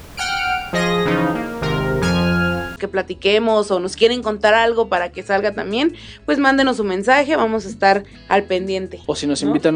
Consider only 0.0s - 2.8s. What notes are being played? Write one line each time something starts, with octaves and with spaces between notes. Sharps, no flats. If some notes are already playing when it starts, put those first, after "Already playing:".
F#5 G5 F6 D7
F3 G#4 D#5 A#6
C#3 E3 F3 D#4
A#3
G#1 C3 A#4
F2 F3 G#5 F6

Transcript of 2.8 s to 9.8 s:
que platiquemos o nos quieren contar algo para que salga también, pues mándenos un mensaje, vamos a estar al pendiente. O si nos ¿no? invitan